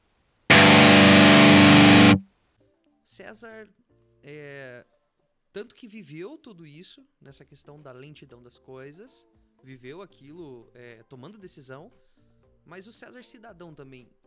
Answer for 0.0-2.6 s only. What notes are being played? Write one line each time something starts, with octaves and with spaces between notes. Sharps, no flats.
D2 G2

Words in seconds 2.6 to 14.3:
César, é, tanto que viveu tudo isso, nessa questão da lentidão das coisas, viveu aquilo é, tomando decisão, mas o César cidadão também,